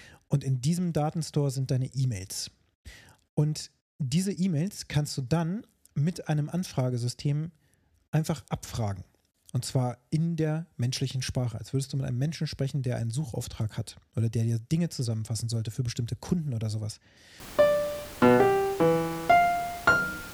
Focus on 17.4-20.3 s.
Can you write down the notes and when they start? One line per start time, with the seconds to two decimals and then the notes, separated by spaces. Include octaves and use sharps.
17.59 D5
18.22 B2
18.40 G4
18.80 E3
19.29 F5
19.87 F6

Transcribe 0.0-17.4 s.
und in diesem Datenstore sind deine E-Mails. Und diese E-Mails kannst du dann mit einem Anfragesystem einfach abfragen. Und zwar in der menschlichen Sprache, als würdest du mit einem Menschen sprechen, der einen Suchauftrag hat oder der dir Dinge zusammenfassen sollte für bestimmte Kunden oder sowas.